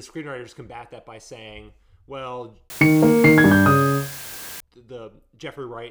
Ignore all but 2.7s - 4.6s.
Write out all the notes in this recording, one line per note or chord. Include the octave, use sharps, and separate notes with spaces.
D#3 C#7
A#3
D#3 C7
G#6
G2
G6
C#3 D#6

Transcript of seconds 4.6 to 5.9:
the Jeffrey Wright